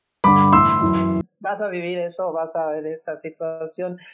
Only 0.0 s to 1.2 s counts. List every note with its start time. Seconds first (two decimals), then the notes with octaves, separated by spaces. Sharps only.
0.24 G2 D3 B5 D6
0.53 A2 E3 C6 E6
0.81 F#2 E3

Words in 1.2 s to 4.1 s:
vas a vivir eso, vas a ver esta situación